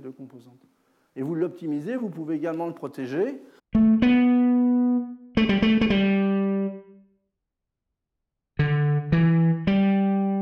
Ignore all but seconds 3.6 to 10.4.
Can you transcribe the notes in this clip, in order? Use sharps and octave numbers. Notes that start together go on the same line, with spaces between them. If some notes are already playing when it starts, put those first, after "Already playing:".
A3
B3
A3
G3
A3
A3
G3
D3
E3
G3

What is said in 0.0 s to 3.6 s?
deux composantes. Et vous l'optimisez, vous pouvez également le protéger